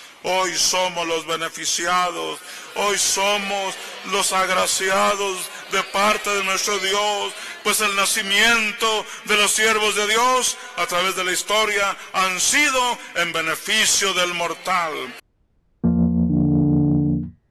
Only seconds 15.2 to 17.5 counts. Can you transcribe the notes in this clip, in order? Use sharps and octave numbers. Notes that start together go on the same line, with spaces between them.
E2 F3 A#3
D3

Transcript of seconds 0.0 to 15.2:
Hoy somos los beneficiados, hoy somos los agraciados de parte de nuestro Dios, pues el nacimiento de los siervos de Dios a través de la historia han sido en beneficio del mortal,